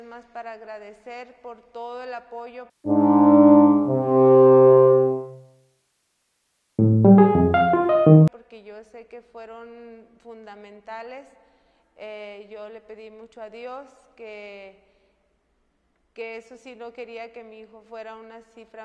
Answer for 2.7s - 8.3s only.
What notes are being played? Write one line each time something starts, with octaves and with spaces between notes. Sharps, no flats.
G#2 D4
C3
A2
G3
G#4
F2
F5
F4
D#5
D#3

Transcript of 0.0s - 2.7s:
es más para agradecer por todo el apoyo